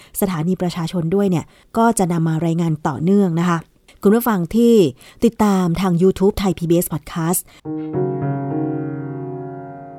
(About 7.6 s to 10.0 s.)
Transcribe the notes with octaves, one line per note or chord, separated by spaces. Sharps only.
D#3
C#3 F#3
C#3
D#3